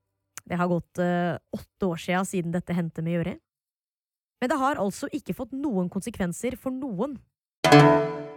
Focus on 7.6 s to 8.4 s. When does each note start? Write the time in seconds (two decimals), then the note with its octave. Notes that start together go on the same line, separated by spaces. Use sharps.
7.64 E2
7.72 D3
7.79 E2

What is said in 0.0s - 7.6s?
Det har gått uh, åtte år siden, siden dette hendte med Jøri. Men det har altså ikke fått noen konsekvenser for noen,